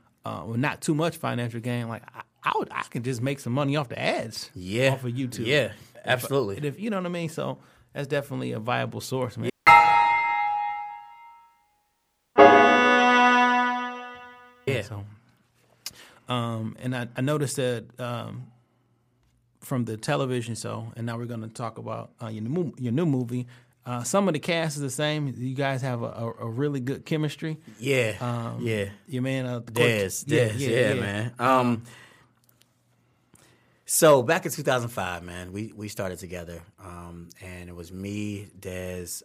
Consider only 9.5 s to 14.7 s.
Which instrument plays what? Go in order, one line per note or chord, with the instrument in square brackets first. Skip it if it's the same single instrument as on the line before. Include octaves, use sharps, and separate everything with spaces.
[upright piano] G#5 A#5 E6 C7
[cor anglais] B3 [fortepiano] G#4 C#5 F5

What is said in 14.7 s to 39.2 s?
Yeah. So, um, and I, I noticed that um, from the television show, and now we're going to talk about uh, your new your new movie. Uh, some of the cast is the same. You guys have a, a, a really good chemistry. yeah, Um, yeah. Your man, uh, Dez, Dez, yeah, man. Um, so back in 2005, man, we, we started together, um, and it was me, Dez,